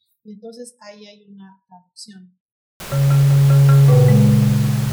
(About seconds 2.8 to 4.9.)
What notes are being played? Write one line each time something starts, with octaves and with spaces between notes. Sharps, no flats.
C#3
C#3
C#3
C#3
C#3
A#2 B4
G#3